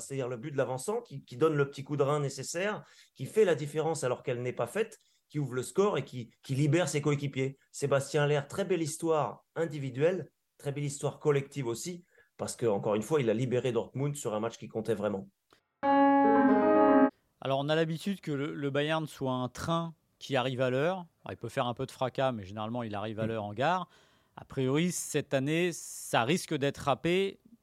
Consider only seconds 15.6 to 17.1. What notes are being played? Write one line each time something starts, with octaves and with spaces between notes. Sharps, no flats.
C#4
A3
C4
G#3
D#4
C#4
C4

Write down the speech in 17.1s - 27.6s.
Alors, on a l'habitude que le, Bayern soit un train qui arrive à l'heure. Il peut faire un peu de fracas, mais généralement, il arrive à mm. l'heure en gare. A priori, cette année, ça risque d'être râpé